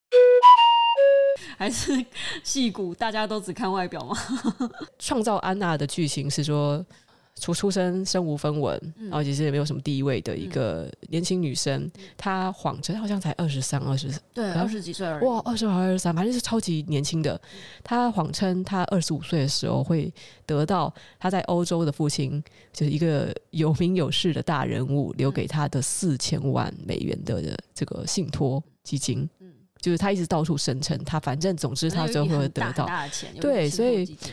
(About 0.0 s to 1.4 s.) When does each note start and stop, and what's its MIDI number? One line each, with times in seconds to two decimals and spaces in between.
0.12 0.38 71
0.42 0.56 83
0.56 0.93 82
0.96 1.31 73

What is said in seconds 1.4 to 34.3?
还是戏骨，大家都只看外表吗。创造安娜的剧情是说。出出生身无分文，然后其实也没有什么地位的一个年轻女生，她谎称好像才二十三、二十，对，二十几岁而已。哇，二十二、二十三，反正是超级年轻的。她谎称她二十五岁的时候会得到她在欧洲的父亲，就是一个有名有势的大人物留给她的四千万美元的这个信托基金。就是他一直到处声称他，反正总之他最后会得到大钱，对，所以